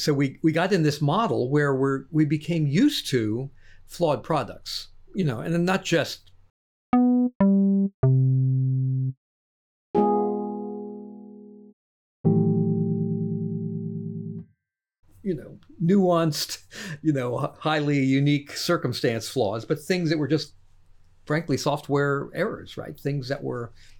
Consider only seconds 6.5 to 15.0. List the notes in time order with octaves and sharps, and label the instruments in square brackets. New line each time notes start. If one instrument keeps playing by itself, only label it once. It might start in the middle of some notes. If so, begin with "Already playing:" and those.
[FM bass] B3
G3
C3
[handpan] G#3 B3 F4 G#4
[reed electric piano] A2 D#3 E3 F#3 A3 G4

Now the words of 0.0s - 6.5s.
So we we got in this model where we're we became used to flawed products. You know, and not just